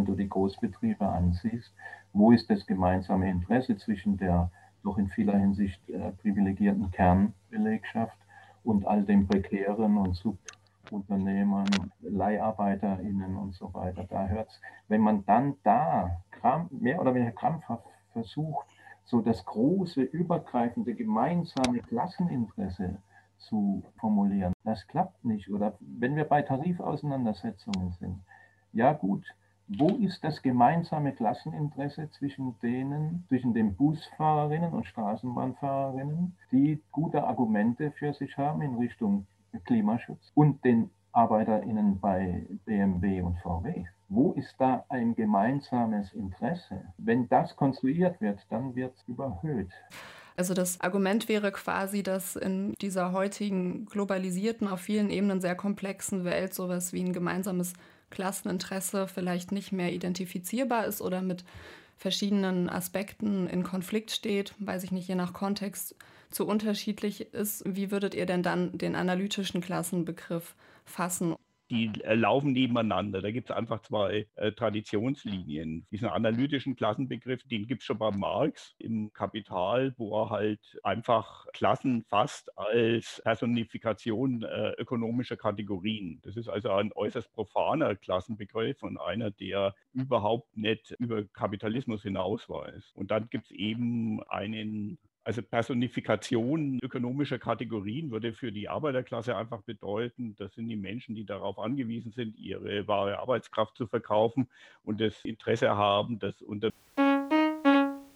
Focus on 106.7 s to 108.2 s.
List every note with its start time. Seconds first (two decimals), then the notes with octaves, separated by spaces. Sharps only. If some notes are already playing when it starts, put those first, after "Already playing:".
106.98 C#4
107.31 D#4
107.65 C#4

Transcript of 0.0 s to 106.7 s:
du die Großbetriebe ansiehst, wo ist das gemeinsame Interesse zwischen der doch in vieler Hinsicht äh, privilegierten Kernbelegschaft und all den prekären und Subunternehmern, LeiharbeiterInnen und so weiter. Da hört's, wenn man dann da mehr oder weniger krampfhaft versucht, so das große, übergreifende, gemeinsame Klasseninteresse zu formulieren. Das klappt nicht. Oder wenn wir bei Tarifauseinandersetzungen sind, ja gut, wo ist das gemeinsame Klasseninteresse zwischen denen, zwischen den Busfahrerinnen und Straßenbahnfahrerinnen, die gute Argumente für sich haben in Richtung Klimaschutz und den ArbeiterInnen bei BMW und VW? Wo ist da ein gemeinsames Interesse? Wenn das konstruiert wird, dann wird es überhöht. Also das Argument wäre quasi, dass in dieser heutigen globalisierten, auf vielen Ebenen sehr komplexen Welt sowas wie ein gemeinsames Klasseninteresse vielleicht nicht mehr identifizierbar ist oder mit verschiedenen Aspekten in Konflikt steht, weiß ich nicht, je nach Kontext zu unterschiedlich ist. Wie würdet ihr denn dann den analytischen Klassenbegriff fassen? Die äh, laufen nebeneinander. Da gibt es einfach zwei äh, Traditionslinien. Diesen analytischen Klassenbegriff, den gibt es schon bei Marx im Kapital, wo er halt einfach Klassen fasst als Personifikation äh, ökonomischer Kategorien. Das ist also ein äußerst profaner Klassenbegriff und einer, der überhaupt nicht über Kapitalismus hinausweist. Und dann gibt es eben einen also Personifikation ökonomischer Kategorien würde für die Arbeiterklasse einfach bedeuten, das sind die Menschen, die darauf angewiesen sind, ihre wahre Arbeitskraft zu verkaufen und das Interesse haben, das unter